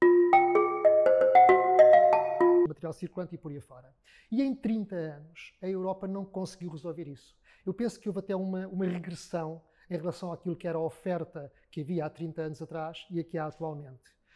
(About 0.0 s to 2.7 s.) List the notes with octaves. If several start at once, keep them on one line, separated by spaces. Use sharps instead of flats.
F4
G5
G#4
D#5
C5
C5
F#5
F#4
D#5
F5
A5
F4